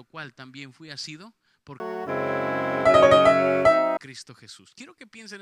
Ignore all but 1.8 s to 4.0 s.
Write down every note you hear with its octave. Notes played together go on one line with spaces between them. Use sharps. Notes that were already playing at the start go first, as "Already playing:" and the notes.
Already playing: F#3 A3 F#4
F#2 C#3 G#3 C4 E4
F#2 C#3 F#3 C#4 E5
D#5
C#5
D#5
E5
F#3 C4 D#4 E5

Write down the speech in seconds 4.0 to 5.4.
Cristo Jesús. Quiero que piensen